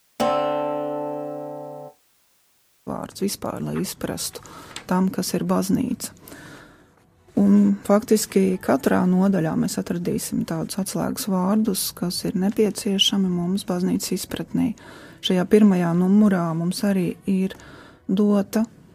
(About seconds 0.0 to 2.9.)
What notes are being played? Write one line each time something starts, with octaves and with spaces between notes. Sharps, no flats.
D3 C4 A4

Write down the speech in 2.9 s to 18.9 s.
vārds vispār, lai izprastu tam, kas ir baznīca. Un faktiski katrā nodaļā mēs atradīsim tādus atslēgas vārdus, kas ir nepieciešami mums baznīcas izpratnē. Šajā pirmajā numurā mums arī ir dota